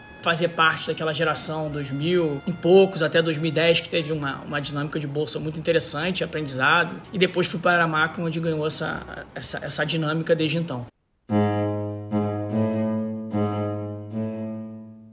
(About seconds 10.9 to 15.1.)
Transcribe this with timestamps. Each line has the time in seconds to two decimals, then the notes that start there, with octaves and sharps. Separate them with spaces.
11.30 G#2
12.12 G#2
12.51 A2
13.32 G#2
14.12 A2